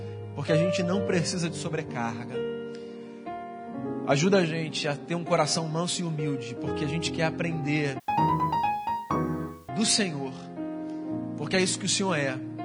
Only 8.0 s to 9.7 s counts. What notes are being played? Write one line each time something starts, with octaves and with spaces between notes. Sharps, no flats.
G#5
E2 D#3 F#3 A#5
B5
B5
A#5
G#5
A#5
E2 D#3 F#3 B3 D#4 C#6